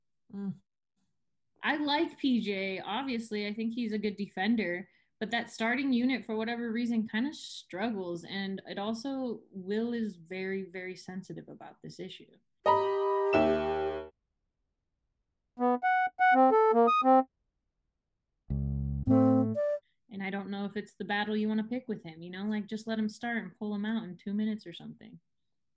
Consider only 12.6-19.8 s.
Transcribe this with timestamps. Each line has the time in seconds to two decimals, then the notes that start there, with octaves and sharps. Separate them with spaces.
12.66 G4 D#5 A#5 B5
13.33 D#2 E5 E7
15.60 B3
15.83 F#5
16.20 F#5
16.34 C4
16.51 A4
16.74 A#3
16.87 D#6
17.04 C4
18.50 C#2
19.07 A2 A3 C4
19.55 D5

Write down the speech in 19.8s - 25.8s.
And I don't know if it's the battle you want to pick with him, you know, like just let him start and pull him out in two minutes or something